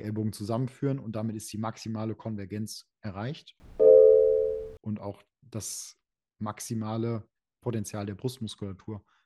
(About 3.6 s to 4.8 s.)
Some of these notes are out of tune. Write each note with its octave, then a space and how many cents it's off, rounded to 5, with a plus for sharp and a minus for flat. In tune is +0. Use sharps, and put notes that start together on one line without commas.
A4 +0 C5 -20 D#5 +0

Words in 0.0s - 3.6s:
Ellbogen zusammenführen und damit ist die maximale Konvergenz erreicht